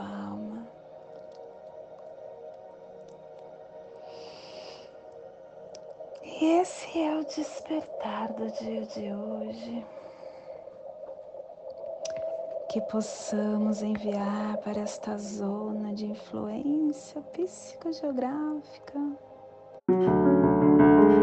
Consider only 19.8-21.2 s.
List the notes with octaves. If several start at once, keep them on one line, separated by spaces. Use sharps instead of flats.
F#3
D2
C#4
D2
D3
D2
G#3